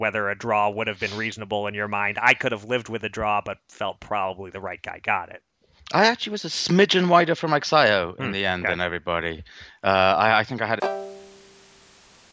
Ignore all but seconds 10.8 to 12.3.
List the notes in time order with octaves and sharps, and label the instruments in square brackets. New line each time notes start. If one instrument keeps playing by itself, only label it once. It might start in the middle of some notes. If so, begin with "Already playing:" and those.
[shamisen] G3 G4 E5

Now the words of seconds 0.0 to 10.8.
whether a draw would have been reasonable in your mind. I could have lived with a draw, but felt probably the right guy got it. I actually was a smidgen wider from Magsayo in mm, the end okay. than everybody. Uh, I, I, think I had